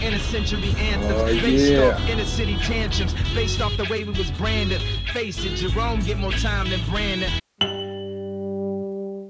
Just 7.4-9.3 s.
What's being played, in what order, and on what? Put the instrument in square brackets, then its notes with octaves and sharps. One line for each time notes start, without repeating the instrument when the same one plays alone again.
[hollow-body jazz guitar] G2 [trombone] G3 [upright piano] F#7